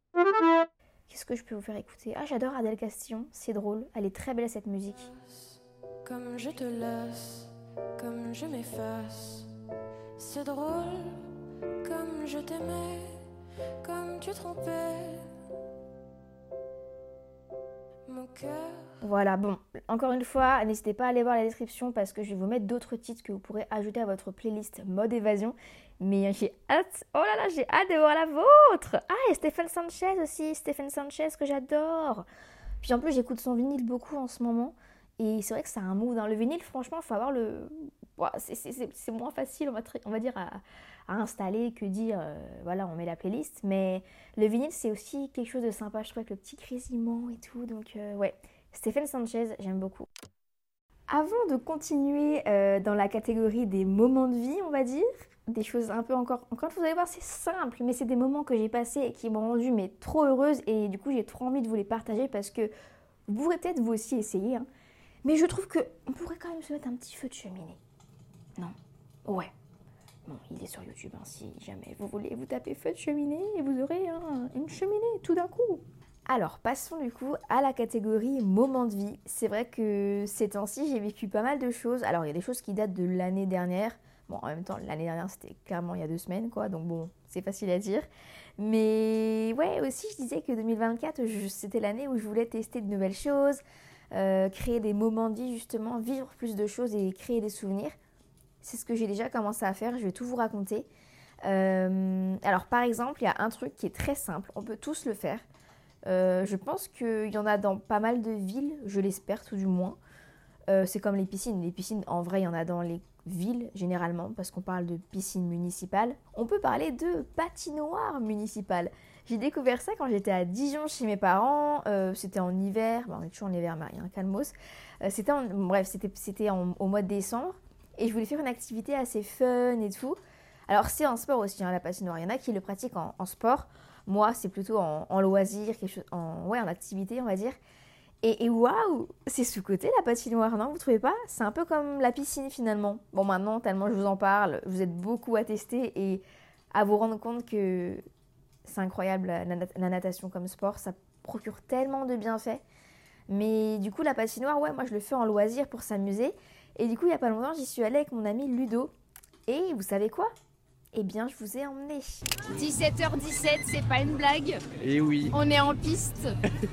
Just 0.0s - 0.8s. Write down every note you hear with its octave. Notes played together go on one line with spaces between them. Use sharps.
F4
G4
A4
E4